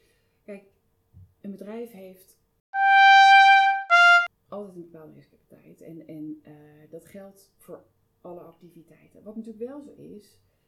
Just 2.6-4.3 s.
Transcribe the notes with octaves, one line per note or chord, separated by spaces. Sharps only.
G5
F5